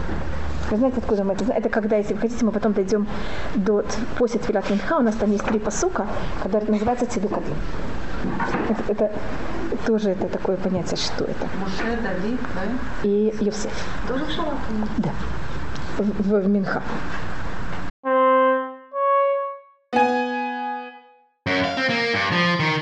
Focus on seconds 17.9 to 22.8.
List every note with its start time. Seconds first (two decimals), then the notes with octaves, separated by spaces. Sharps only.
18.06 C4
18.94 C#5
19.93 B3 G#5
21.47 F#2
21.64 F5
21.77 C4
21.90 A#3
22.14 G2
22.32 F3
22.60 D#3